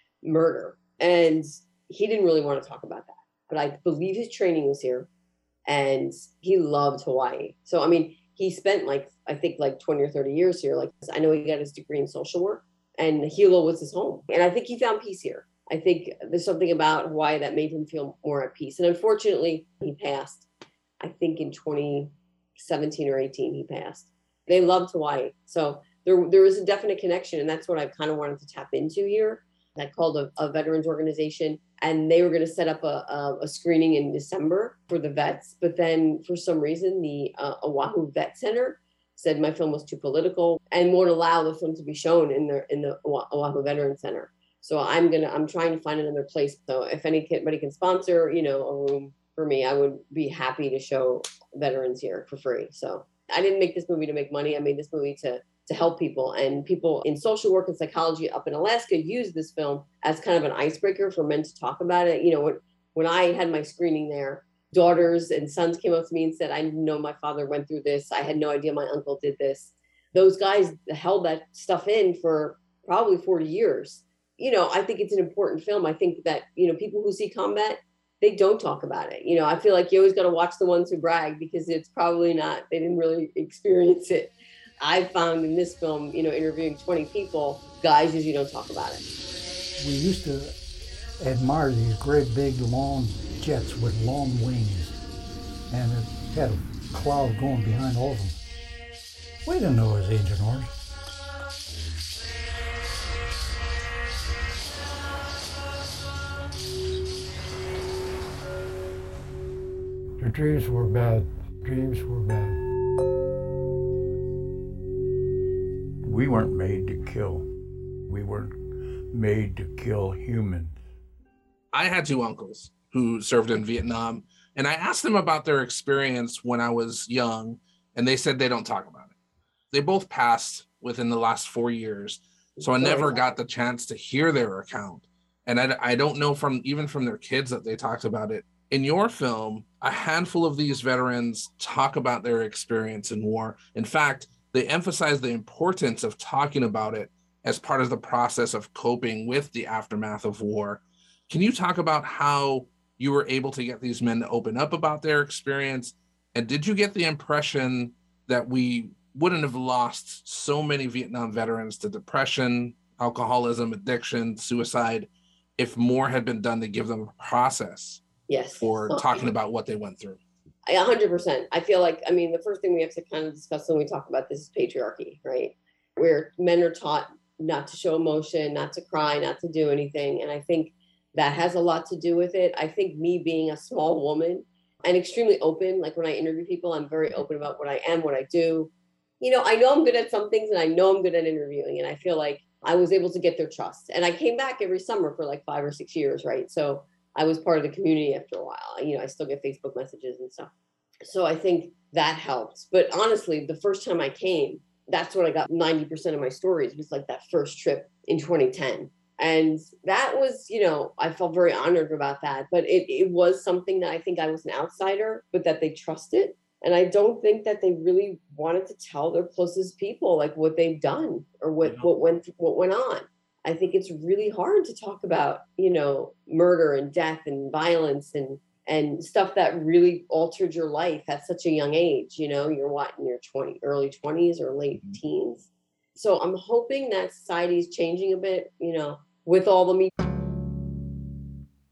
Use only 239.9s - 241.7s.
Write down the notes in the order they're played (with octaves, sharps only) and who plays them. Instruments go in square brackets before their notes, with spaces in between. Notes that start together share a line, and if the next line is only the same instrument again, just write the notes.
[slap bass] C#2 F3 F#3